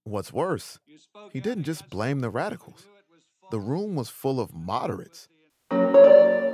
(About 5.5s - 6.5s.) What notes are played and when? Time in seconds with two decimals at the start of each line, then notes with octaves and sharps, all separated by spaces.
5.71 F#3 A#3 C#4
5.94 C#5
6.04 D5